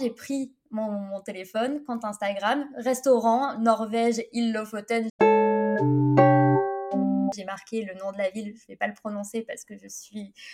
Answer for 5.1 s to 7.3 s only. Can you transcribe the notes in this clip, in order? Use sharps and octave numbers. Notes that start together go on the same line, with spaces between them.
G#3 A4 C#5
C3 D4
G4 C#5
G3 C4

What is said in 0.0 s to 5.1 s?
J'ai pris mon, téléphone, compte Instagram, restaurant, Norvège, Lofoten.